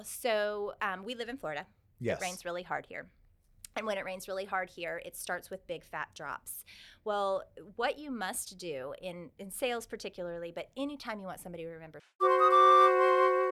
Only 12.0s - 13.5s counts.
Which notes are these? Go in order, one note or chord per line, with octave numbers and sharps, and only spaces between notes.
F#4 C5 D6
C6
D#6
D6
C6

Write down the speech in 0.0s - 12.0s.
So um, we live in Florida. Yes. It rains really hard here. And when it rains really hard here, it starts with big fat drops. Well, what you must do in, in sales, particularly, but anytime you want somebody to remember